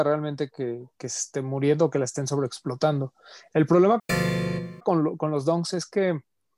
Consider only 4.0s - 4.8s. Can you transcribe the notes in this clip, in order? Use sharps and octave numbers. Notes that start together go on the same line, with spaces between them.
D2 B2 F3 A4 F5 D6